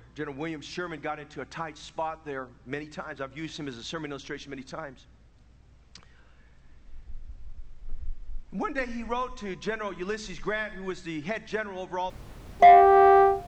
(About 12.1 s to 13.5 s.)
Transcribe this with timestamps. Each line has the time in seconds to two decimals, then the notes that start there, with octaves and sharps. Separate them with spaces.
12.62 G4 F5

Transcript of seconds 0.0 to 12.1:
General William Sherman got into a tight spot there many times. I've used him as a sermon illustration many times. One day he wrote to General Ulysses Grant, who was the head general over all